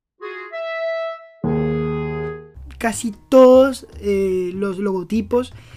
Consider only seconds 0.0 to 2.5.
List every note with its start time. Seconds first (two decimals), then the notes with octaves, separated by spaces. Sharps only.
0.21 F4 F#4 G#4
0.53 E5
1.44 D#2 G#4